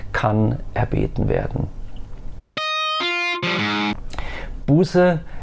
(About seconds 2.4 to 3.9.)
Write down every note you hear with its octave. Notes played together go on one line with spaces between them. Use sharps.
D#5
F4
F3 G3
G#2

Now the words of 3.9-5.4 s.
Buße